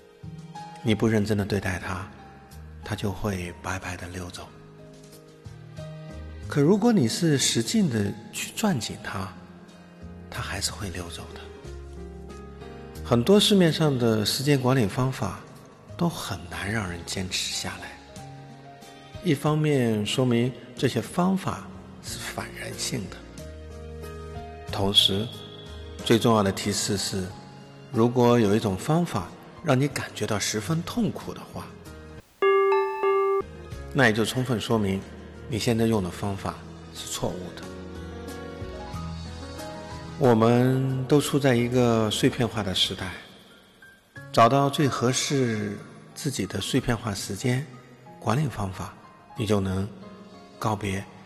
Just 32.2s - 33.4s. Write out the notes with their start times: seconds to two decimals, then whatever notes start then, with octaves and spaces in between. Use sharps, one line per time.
32.42 G4
32.72 A5
33.03 G4